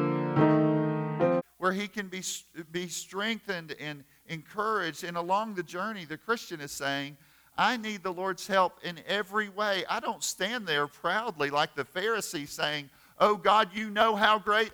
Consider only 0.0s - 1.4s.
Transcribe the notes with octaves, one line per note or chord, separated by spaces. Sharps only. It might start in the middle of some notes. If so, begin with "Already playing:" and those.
Already playing: D3 F3 A#3
D#3 A3 D#4
F3 C4 F4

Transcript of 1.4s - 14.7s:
where he can be, be strengthened and encouraged. And along the journey, the Christian is saying, I need the Lord's help in every way. I don't stand there proudly like the Pharisee saying, Oh God, you know how great